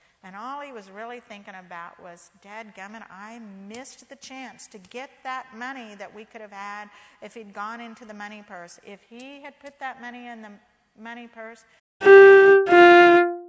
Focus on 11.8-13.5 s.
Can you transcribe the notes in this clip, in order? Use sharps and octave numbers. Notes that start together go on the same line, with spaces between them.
G4
F4